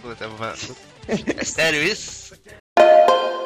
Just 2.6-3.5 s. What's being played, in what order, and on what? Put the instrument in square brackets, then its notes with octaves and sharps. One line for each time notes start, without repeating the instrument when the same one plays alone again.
[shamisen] F4 D#5
C5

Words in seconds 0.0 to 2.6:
Puta, É sério isso?